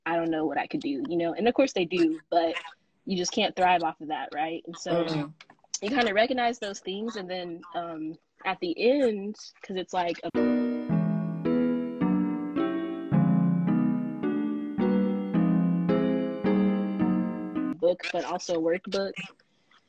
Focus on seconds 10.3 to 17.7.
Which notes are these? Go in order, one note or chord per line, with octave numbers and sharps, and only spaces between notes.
B3 D#4 F#4 A#4 D5
E3 G#3 C#4
B3 E4 G#4 B4
F#3 A#3 D4
C#4 E4 G4
D3 F3 G#3 C4
G#3 B3 D#4
A3 D4 F#4
G3 A#3 D4 F#4 B4
F3 G#3 C4 D#4
G#3 C4 E4 G#4 C5
G3 A#3 D#4 G#4 C5
F#3 A#3 D#4
C4 D#4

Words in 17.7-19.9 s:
book but also a workbook